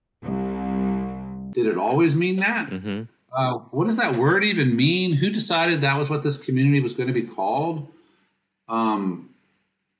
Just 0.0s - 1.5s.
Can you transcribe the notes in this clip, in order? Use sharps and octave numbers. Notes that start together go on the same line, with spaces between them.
C2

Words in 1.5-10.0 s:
Did it always mean that? Mm-hmm. Uh, what does that word even mean? Who decided that was what this community was going to be called? Um,